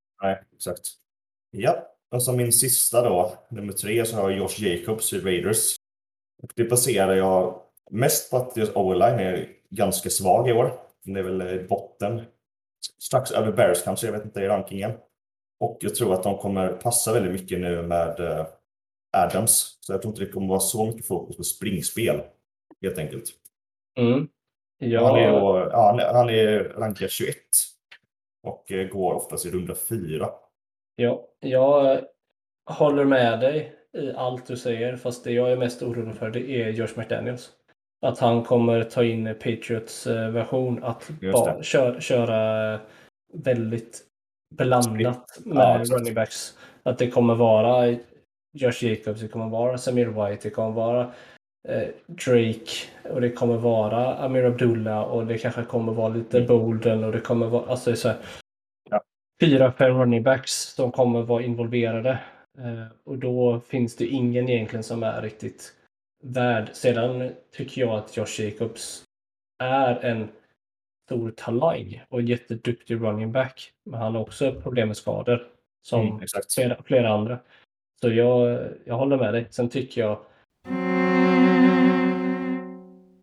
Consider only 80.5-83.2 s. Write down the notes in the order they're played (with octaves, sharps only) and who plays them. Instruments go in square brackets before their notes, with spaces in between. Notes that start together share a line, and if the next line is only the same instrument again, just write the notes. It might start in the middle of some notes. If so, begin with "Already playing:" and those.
[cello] F#3 C4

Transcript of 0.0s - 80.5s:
Nej, exakt. Ja, och som min sista då, nummer tre, så har jag Josh Jacobs i Raiders. Och det baserar jag mest på att deras O-line är ganska svag i år. Det är väl i botten. Strax över Bears kanske, jag vet inte i rankingen. Och jag tror att de kommer passa väldigt mycket nu med uh, Adams. Så jag tror inte det kommer vara så mycket fokus på springspel, helt enkelt. Mm. Ja. Han, är, ja, han är rankad 21 och uh, går oftast i runda 4. Ja, jag håller med dig i allt du säger, fast det jag är mest orolig för det är Josh McDaniels. Att han kommer ta in Patriots eh, version, att bara köra, köra väldigt blandat med ja, running backs. Att det kommer vara Josh Jacobs, det kommer vara Samir White, det kommer vara eh, Drake och det kommer vara Amir Abdullah och det kanske kommer vara lite mm. Bolden och det kommer vara alltså så här, ja. fyra, fem running backs som kommer vara involverade. Eh, och då finns det ingen egentligen som är riktigt värd. Sedan tycker jag att Josh Jacobs är en stor talang och jätteduktig running back. Men han har också problem med skador. Som mm, flera, flera, andra. Så jag, jag håller med dig. Sen tycker jag,